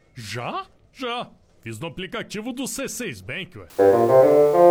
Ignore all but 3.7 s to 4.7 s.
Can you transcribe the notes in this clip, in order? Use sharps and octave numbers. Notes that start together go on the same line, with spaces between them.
G2
A#2
C3
D3
F3